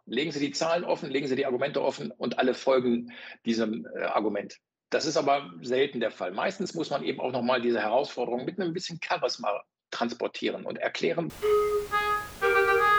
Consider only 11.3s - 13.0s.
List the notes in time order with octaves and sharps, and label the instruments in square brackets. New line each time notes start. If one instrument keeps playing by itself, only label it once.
[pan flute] G#4
[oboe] G#4
[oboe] G4 [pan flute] A#4
[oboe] G4
G4
G#4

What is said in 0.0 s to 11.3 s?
Legen Sie die Zahlen offen, legen Sie die Argumente offen und alle folgen diesem äh, Argument. Das ist aber selten der Fall. Meistens muss man eben auch nochmal diese Herausforderung mit einem bisschen Charisma transportieren und erklären,